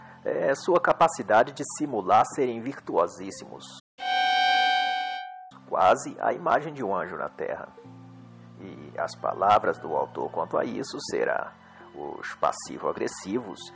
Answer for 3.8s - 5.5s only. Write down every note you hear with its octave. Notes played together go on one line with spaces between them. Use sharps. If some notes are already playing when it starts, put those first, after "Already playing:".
F#5 G5